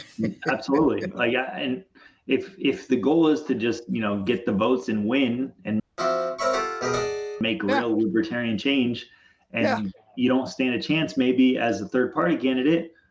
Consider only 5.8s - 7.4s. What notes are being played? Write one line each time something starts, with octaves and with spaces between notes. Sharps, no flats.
F3 C4 E4 F#4 C6
C4 A#4 C#5 E5 B5 C#6
F4 G4 A4 F5 F#5
B2 G4 G#4 A#4
G#4 D5 D#5 F#5 G#5 A5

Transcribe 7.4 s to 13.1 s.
make yeah. real libertarian change, and yeah. you don't stand a chance maybe as a third party candidate,